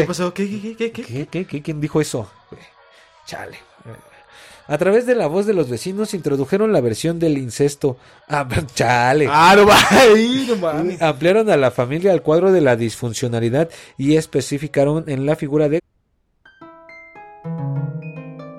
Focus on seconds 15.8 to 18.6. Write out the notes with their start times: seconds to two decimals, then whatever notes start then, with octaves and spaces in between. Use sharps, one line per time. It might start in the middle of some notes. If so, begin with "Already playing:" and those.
16.45 G6
16.61 E4
16.89 C7
17.15 G#4
17.44 E3
17.58 C#3
17.76 D#3
18.02 D#7
18.16 C4
18.39 D5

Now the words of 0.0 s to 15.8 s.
¿Qué pasó? ¿Qué, qué, qué, qué, qué? ¿Qué, qué, qué? ¿Quién dijo eso? Chale. A través de la voz de los vecinos introdujeron la versión del incesto. Ah, chale. Ah, no mames, no mames. Ampliaron a la familia al cuadro de la disfuncionalidad y especificaron en la figura de